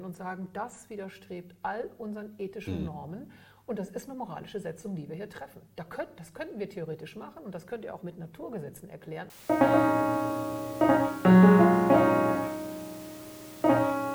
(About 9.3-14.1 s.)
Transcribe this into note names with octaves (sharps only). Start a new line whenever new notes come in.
D#4
C#4
D#4
D#4
C#4
F#3
G#3
F4
C#4
D#4
D#4
C#4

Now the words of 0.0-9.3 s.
und sagen, das widerstrebt all unseren ethischen mhm. Und das ist eine moralische Setzung, die wir hier treffen. Da könnt, das könnten wir theoretisch machen und das könnt ihr auch mit Naturgesetzen erklären,